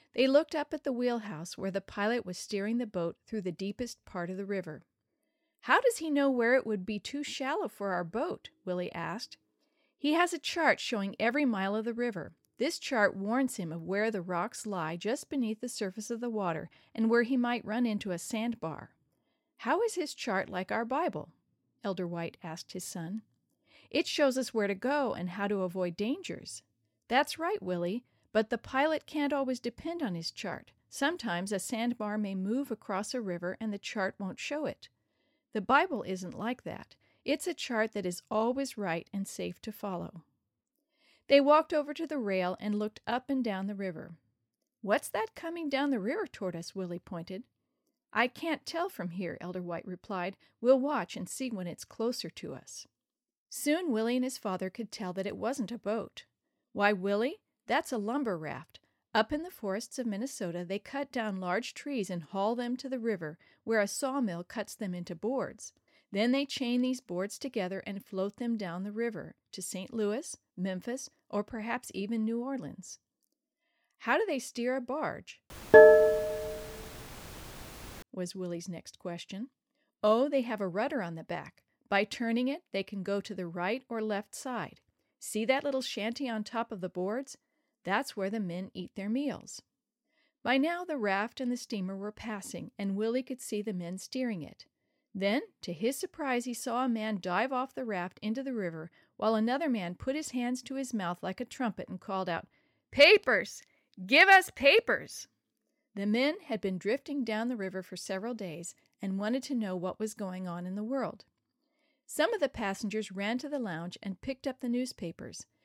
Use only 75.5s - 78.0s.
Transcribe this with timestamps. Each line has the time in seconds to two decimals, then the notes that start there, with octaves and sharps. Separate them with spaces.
75.74 A4 D#5